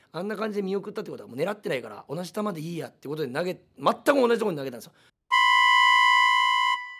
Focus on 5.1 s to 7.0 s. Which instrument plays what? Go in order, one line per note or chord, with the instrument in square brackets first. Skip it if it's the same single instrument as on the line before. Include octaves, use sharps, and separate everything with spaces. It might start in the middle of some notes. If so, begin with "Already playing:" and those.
[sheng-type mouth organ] B5 C6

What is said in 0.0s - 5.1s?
あんな感じで見送ったってことはもう狙ってないから同じ球でいいやってことで投げ全く同じとこに投げたんですよ。